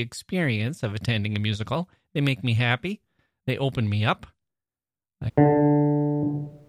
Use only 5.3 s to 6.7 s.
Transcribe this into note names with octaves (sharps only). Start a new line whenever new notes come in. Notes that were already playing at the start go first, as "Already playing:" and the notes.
D3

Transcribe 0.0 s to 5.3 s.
experience of attending a musical. They make me happy, they open me up. I